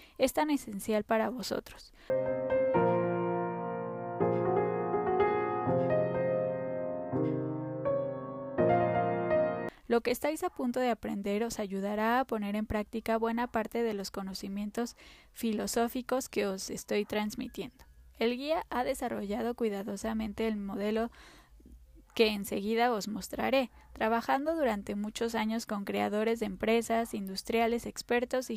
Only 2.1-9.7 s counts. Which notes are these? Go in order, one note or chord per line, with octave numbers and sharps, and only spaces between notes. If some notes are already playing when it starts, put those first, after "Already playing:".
Already playing: C3 C5 D#5
C5
C5
A#2 F3 A#4
A#2 F3 G#4
F#4
G#4
G#4
F#4
G#4
C3 F3
D#5
C5
C3 D#3
C#5
A#2 F3 D#5
F5
D#5
F5
D#5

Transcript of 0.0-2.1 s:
es tan esencial para vosotros.